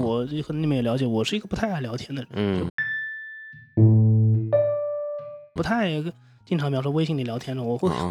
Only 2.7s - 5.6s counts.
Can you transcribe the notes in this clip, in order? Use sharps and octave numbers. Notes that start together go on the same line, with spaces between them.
A6
A2
D5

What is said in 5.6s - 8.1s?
不太经常比方说微信里聊天的，我会嗯。